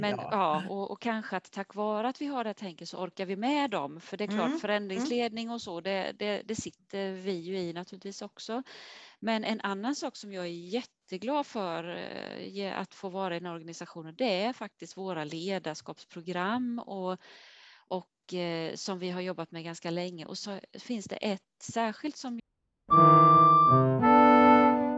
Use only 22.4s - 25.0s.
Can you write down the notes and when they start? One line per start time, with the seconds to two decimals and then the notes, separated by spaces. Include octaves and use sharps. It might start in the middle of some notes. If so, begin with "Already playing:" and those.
22.92 D#3 E3 D6
23.69 C3
24.03 B3 D4 A4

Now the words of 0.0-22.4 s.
Men, ja. ja och, och, kanske att tack vare att vi har det tänket så orkar vi med dem. För det är klart, mm. förändringsledning och så, det, det, det sitter vi ju i naturligtvis också. Men en annan sak som jag är jätteglad för eh, att få vara i den organisationen, det är faktiskt våra ledarskapsprogram och Eh, som vi har jobbat med ganska länge och så finns det ett särskilt som